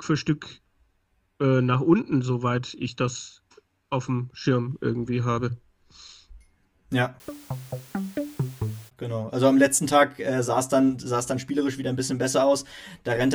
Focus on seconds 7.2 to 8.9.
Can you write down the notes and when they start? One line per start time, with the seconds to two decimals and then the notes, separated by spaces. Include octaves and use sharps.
7.28 D4
7.50 C3
7.72 C3
7.95 G3
8.17 D4
8.39 C3
8.61 A2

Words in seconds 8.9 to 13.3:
genau. Also am letzten Tag äh, sah es dann, dann spielerisch wieder ein bisschen besser aus. Da rennt